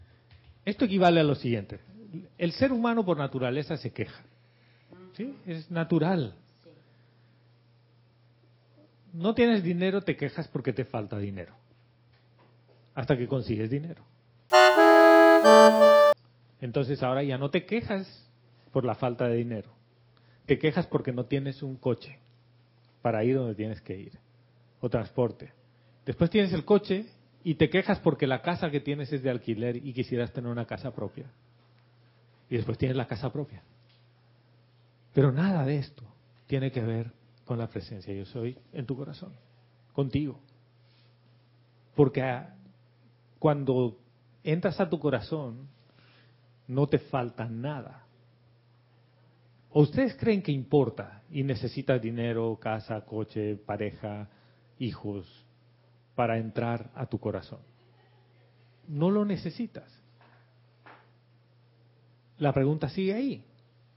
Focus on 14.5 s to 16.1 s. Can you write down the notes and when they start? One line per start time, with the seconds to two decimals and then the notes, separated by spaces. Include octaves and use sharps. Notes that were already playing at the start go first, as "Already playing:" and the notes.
14.53 F#4 D#5 A5 C6 F6 F#6
14.77 E4 G#4
15.44 A3 D5 G6
15.80 D5